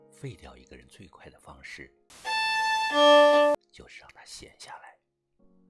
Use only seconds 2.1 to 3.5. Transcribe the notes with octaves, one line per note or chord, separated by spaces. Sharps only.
A5
D4